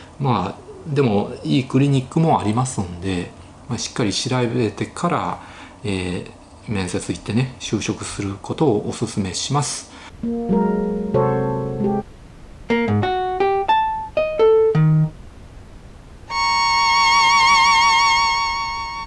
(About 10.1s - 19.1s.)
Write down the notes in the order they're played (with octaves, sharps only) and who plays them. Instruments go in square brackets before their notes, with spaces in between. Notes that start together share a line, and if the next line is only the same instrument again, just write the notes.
[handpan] A#3
F#3 G#3 A#4
C3 F#4 A4 C5 C#5
G#3 G4
[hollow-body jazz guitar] A#3
G#2
F#4
G4
A5
D#5
A4
D#3
[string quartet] A#5 C#6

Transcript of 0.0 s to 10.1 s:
まあでもいいクリニックもありますんで、まあ、しっかり調べてから、えー、面接行ってね就職することをお勧めします。